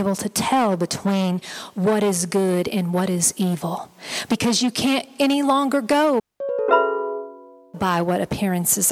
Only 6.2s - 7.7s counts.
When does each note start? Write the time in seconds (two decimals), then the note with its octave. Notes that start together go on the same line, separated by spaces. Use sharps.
6.40 C#5
6.49 B4
6.59 A4
6.68 C#4 F#4 G#4 B4 E5 B5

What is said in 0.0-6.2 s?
able to tell between what is good and what is evil. Because you can't any longer go